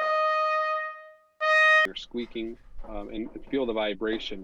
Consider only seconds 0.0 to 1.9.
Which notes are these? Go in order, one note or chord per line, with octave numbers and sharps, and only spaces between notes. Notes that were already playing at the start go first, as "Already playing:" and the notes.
Already playing: D#5
D#5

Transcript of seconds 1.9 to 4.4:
or squeaking um, and, and, feel the vibration